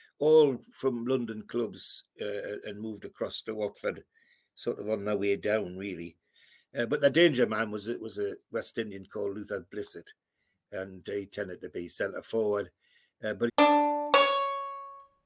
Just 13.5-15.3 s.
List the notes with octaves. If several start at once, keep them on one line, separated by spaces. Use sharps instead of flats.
D4
C#5